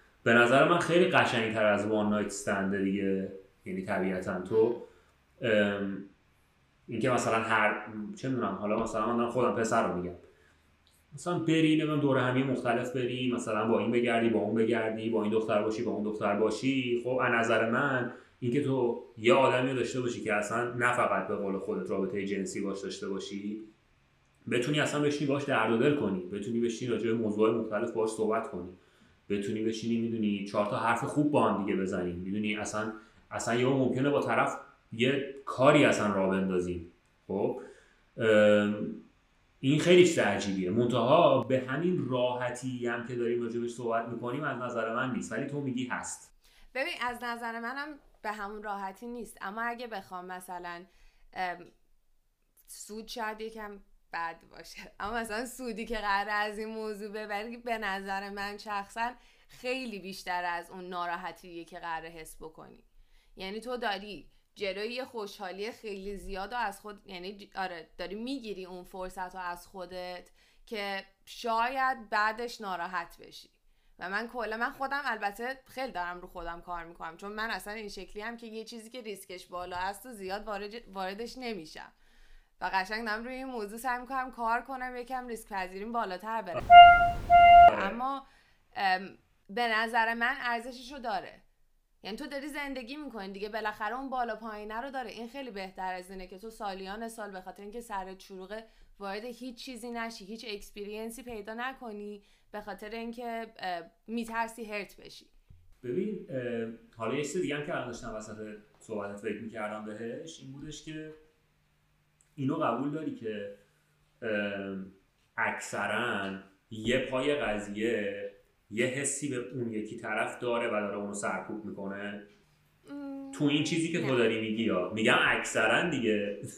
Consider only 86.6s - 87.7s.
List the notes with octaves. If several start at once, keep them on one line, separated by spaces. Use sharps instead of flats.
F5
F5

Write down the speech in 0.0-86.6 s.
به نظر من خیلی قشنگتر از one night stand دیگه یعنی طبیعتا. تو اینکه مثلا هر چه می‌دونم حالا مثلا من خودم پسر رو میگم. مثلا بری نمی‌دونم دوره همی مختلف بری مثلا با این بگردی با اون بگردی با این دختر باشی با اون دختر باشی. خب از نظر من اینکه تو یه آدمی داشته باشی که اصلا نه فقط به قول خودت رابطه جنسی باش داشته باشی بتونی اصلا بشینی باش درد و دل کنی. بتونی بشینی راجع به موضوع مختلف باش صحبت کنی. بتونی بشینی می‌دونی چهار تا حرف خوب با هم دیگه بزنی می‌دونی اصلا اصلا یه ممکنه با طرف یه کاری اصلا را بندازیم. خب؟ این خیلی چیز عجیبیه. منتها به همین راحتی هم که داریم راجبش صحبت می‌کنیم از نظر من نیست. ولی تو میگی هست. ببین از نظر منم به همون راحتی نیست. اما اگه بخوام مثلا سود شاید یکم بد باشه. اما مثلا سودی که قرار از این موضوع ببری به نظر من شخصا خیلی بیشتر از اون ناراحتیه که قرار حس بکنی. یعنی تو داری جلوی خوشحالی خیلی زیاد و از خود یعنی آره داری می‌گیری اون فرصت رو از خودت که شاید بعدش ناراحت بشی. و من کلا من خودم البته خیلی دارم رو خودم کار می‌کنم چون من اصلا این شکلی هم که یه چیزی که ریسکش بالا هست و زیاد وارد واردش نمیشم. و قشنگ دارم روی این موضوع سعی می‌کنم کار کنم یکم ریسک پذیریم بالاتر بره.